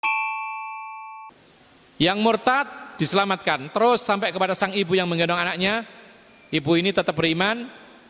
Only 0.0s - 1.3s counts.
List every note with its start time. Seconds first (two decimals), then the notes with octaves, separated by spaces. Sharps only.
0.03 A5 C#6 D7 E7